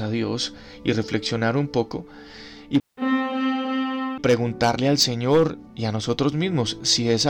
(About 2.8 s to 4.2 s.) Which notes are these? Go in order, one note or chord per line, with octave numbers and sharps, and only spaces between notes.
C4
C4
C4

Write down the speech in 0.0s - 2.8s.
a Dios y reflexionar un poco y